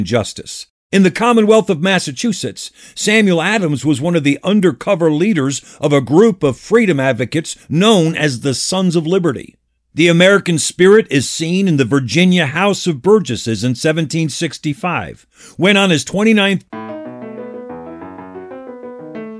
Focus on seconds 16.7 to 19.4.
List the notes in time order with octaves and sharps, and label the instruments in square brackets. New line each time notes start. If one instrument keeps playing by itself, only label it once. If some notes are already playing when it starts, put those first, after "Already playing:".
[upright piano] A2
D#4
B2
A3
B3
B3
E2
E4
F#2
F#2
F#4
C4
B3
B3
D#3
A3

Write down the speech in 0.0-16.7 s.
justice. In the Commonwealth of Massachusetts, Samuel Adams was one of the undercover leaders of a group of freedom advocates known as the Sons of Liberty. The American spirit is seen in the Virginia House of Burgesses in 1765, when on his 29th